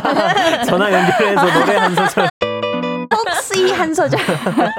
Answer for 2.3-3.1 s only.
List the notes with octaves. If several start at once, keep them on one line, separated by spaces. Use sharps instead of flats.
A2 B4 D5
B4 D5
F3 B3 D4
B4 D5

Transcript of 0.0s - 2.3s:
전화 연결해서 노래 한 소절.